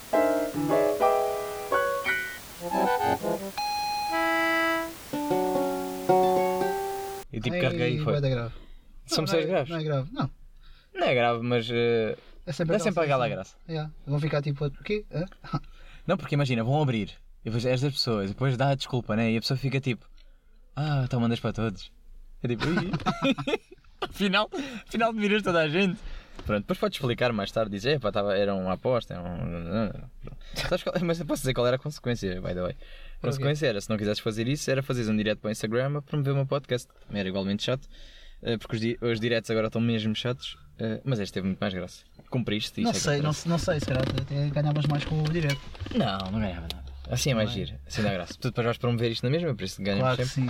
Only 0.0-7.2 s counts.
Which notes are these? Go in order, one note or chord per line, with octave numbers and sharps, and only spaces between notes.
D4 D#4 A#4 C5 E5 G#5
D3 E3
D#4 G#4 B4 C#5 D5 E5
G#4 B4 D#5 E5 G5 D6
B4 C#5 C#6 F#6
F#6 A#6 B6 C#7 D7 G7
F3
F#3 G3 C4 E4 G#5 A5
B4 F#5 G5 A5
F#2 A#2 G#4 F#5 G5 A5
E3 F3 G#3
G3
G#5
E4
D4
F#3
C#4
F#3
A5
C#5
G4